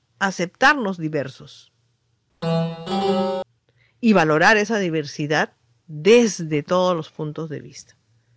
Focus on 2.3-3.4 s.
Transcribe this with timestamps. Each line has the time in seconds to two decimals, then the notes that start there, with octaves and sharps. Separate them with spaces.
2.42 E3
2.87 F#3
2.91 G3
3.01 G3
3.07 F#3